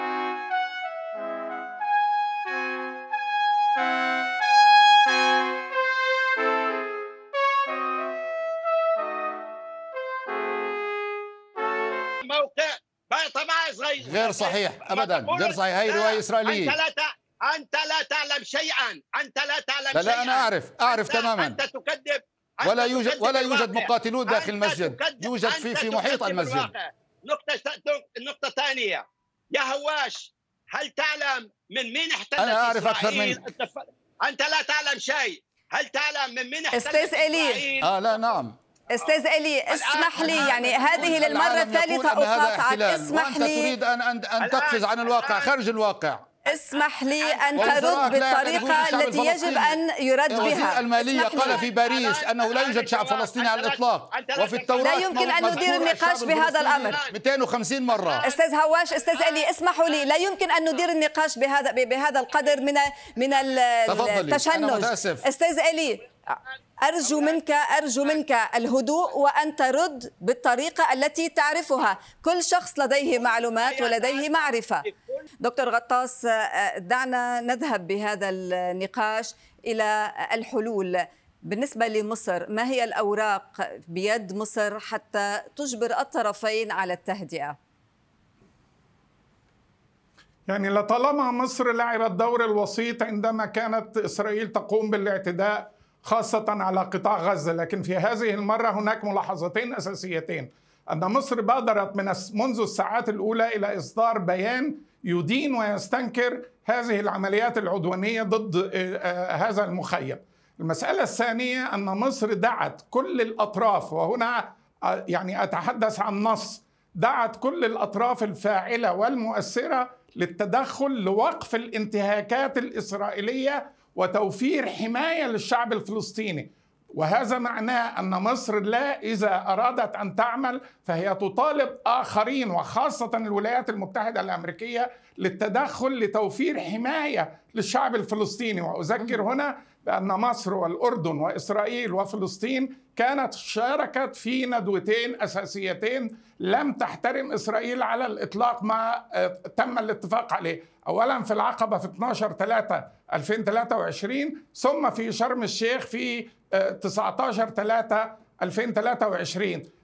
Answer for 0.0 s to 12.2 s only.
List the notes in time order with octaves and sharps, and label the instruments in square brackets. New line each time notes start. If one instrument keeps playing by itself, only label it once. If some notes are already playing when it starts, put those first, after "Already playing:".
Already playing: [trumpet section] C4 D#4 F#4 G#5
F#5
E5
G#3 C4 E4
F#5
G#5
C4 F#4 G#5
G#5
G#5
C4 E4 F#5
G#5
C4 F#4 G#5
C5
C5
C4 E4 A4
G#4
C#5
C4 F#4 D#5
E5
E5
A3 D#4 F#4 D#5
E5
C5
A3 C4 F#4 G#4
A3 C#4 F#4 A4
C5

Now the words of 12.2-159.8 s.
موقع طبعا غير صحيح ابدا. غير صحيح. هي رواية إسرائيلية. أنت لا أنت لا تعلم شيئا. أنت لا تعلم لا, لا أنا أعرف. أعرف أنت تماما. أنت تكذب. ولا يوجد ولا يوجد مقاتلون داخل المسجد. يوجد في في محيط المسجد. نقطة نقطة ثانية. يا هواش هل تعلم من مين احتلت أنا أعرف أكثر منك. أنت لا تعلم شيء. هل تعلم من مين احتلت أستاذ إلي. آه لا نعم. أستاذ إيلي اسمح لي يعني هذه للمرة الثالثة أقاطعك. اسمح لي. تريد ان ان تقفز عن الواقع خارج الواقع. اسمح لي أن ترد بالطريقة التي يجب أن يرد بها. المالية قال في باريس أنه لا يوجد شعب فلسطيني على الإطلاق. وفي التوراة لا يمكن أن ندير النقاش بهذا الأمر. 250 مرة. أستاذ هواش أستاذ إيلي اسمحوا لي. لا يمكن أن ندير النقاش بهذا بهذا القدر من من التشنج. أستاذ ألي أرجو منك أرجو منك الهدوء وأن ترد بالطريقة التي تعرفها. كل شخص لديه معلومات ولديه معرفة. دكتور غطاس دعنا نذهب بهذا النقاش إلى الحلول بالنسبة لمصر ما هي الأوراق بيد مصر حتى تجبر الطرفين على التهدئة؟ يعني لطالما مصر لعبت دور الوسيط عندما كانت إسرائيل تقوم بالاعتداء خاصة على قطاع غزة لكن في هذه المرة هناك ملاحظتين أساسيتين أن مصر بادرت من منذ الساعات الأولى إلى إصدار بيان يدين ويستنكر هذه العمليات العدوانية ضد آه، آه، هذا المخيم. المسألة الثانية أن مصر دعت كل الأطراف وهنا آه، يعني أتحدث عن نص دعت كل الأطراف الفاعلة والمؤثرة للتدخل لوقف الانتهاكات الإسرائيلية وتوفير حماية للشعب الفلسطيني. وهذا معناه أن مصر لا إذا أرادت أن تعمل فهي تطالب آخرين وخاصة الولايات المتحدة الأمريكية للتدخل لتوفير حماية للشعب الفلسطيني. وأذكر هنا بأن مصر والأردن وإسرائيل وفلسطين كانت شاركت في ندوتين أساسيتين لم تحترم إسرائيل على الإطلاق ما آه، تم الاتفاق عليه. اولا في العقبة في 12 3 2023 ثم في شرم الشيخ في 19 3 2023